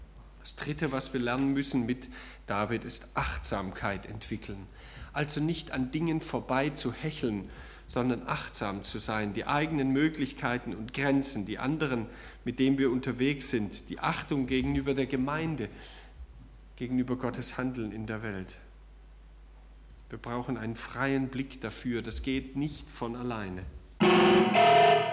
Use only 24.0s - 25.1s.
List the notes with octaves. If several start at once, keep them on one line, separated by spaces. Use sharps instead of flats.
G#3 F4 F#4
G#4 A4 E5 F5